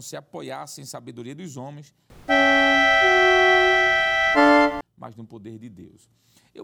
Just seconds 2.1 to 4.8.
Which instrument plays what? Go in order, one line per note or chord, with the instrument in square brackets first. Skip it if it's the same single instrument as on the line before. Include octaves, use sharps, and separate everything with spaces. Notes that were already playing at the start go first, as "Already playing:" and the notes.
[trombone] C#4 [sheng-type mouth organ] E5 G5
[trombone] F#4
[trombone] D4 [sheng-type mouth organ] A4 F5 C6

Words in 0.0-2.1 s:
se apoiasse em sabedoria dos homens,